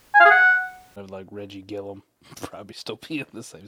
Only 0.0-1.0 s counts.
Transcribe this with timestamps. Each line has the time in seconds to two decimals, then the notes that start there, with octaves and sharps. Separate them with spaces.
0.15 G#5
0.20 F5
0.25 G#4
0.31 F#5